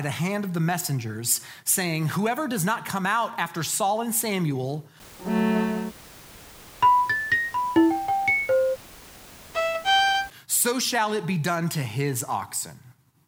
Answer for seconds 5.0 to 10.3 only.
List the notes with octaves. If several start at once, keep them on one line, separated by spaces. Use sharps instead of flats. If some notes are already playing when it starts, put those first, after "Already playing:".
F#3 A3
B5
A6
A#6
B5
E4
G5
G5
C#7
C5
E5
G5